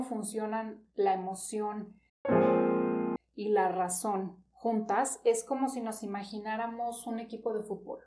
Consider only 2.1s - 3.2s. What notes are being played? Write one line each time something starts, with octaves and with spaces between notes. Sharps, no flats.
C#5
A#2 F3 G#3 C4 C5